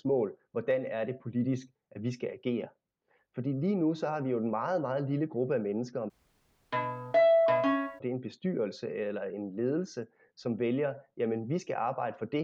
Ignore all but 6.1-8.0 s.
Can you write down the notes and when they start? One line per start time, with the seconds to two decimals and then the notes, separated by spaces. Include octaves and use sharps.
6.72 B2
7.14 E5
7.48 B2
7.63 C#4